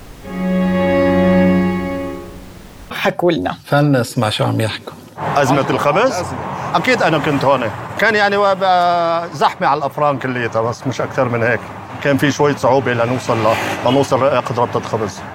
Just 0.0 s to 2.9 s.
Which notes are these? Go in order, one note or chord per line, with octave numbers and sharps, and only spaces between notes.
F#2 F3 C#4 G#4 C#5